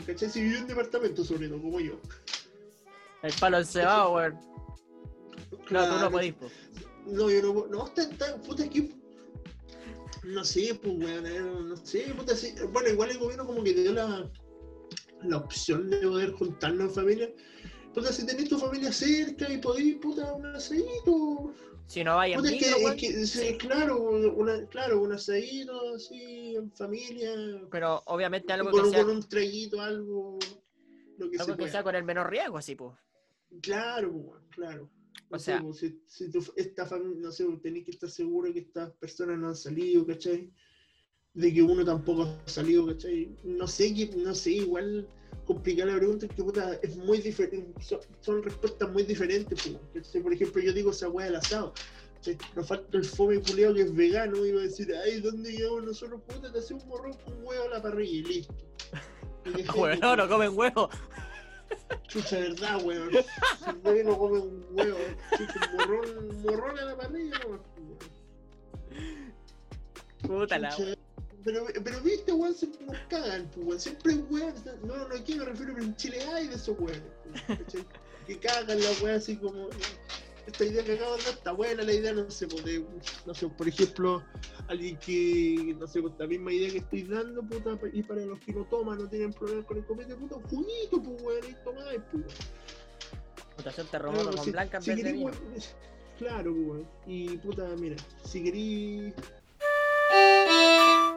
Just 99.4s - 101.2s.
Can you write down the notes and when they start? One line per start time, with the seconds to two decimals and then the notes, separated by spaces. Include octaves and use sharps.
99.61 D5
100.11 G4
100.46 E4 E5
100.78 D6